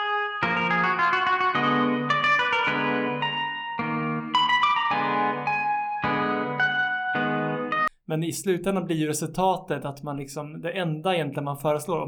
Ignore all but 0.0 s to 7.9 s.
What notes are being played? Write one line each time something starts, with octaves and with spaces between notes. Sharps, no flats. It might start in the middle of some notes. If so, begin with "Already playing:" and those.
Already playing: G#4
F3 A#3 A#4
A#4
G#4
F#4
F4
F#4
F#4
F#4
D3 G#3 B3 D#5
D5
D5
B4
A#4
D3 G#3 B3 B4
A#5
D#3 A#3
B5
B5
D6
A#5
D3 G#3 B3 G#5
G#5
D3 G#3 B3
F#5
D#3 G#3 B3
D#5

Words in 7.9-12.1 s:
Men i slutändan blir ju resultatet att man liksom, det enda egentligen man föreslår om